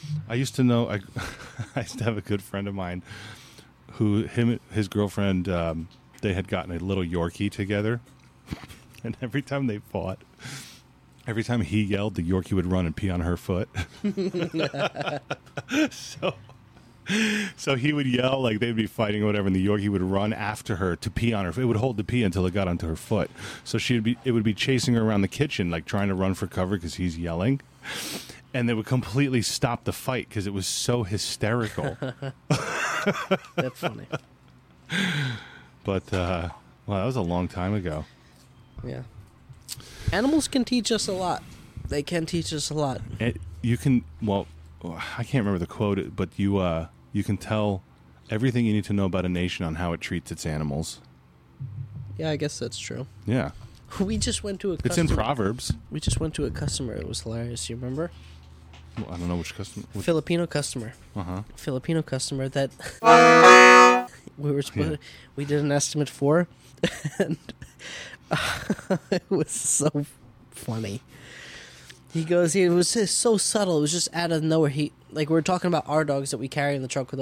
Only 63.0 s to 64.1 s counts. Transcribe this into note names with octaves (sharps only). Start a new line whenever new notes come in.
E3 A#3 B3
F#3 B3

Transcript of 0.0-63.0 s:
I used to know. I, I used to have a good friend of mine who him his girlfriend um, they had gotten a little Yorkie together, and every time they fought, every time he yelled, the Yorkie would run and pee on her foot. so. So he would yell like they'd be fighting or whatever, and the Yorkie would run after her to pee on her. It would hold the pee until it got onto her foot. So she'd be, it would be chasing her around the kitchen, like trying to run for cover because he's yelling and they would completely stop the fight because it was so hysterical. that's funny but uh, well, that was a long time ago. Yeah animals can teach us a lot they can teach us a lot It, you can well, I can't remember the quote, but you uh, you can tell everything you need to know about a nation on how it treats its animals. yeah i guess that's true Yeah, we just went to a it's in Proverbs. We just went to a customer. It was hilarious. You remember? Well, I don't know which customer. Filipino customer. Uh huh. Filipino customer that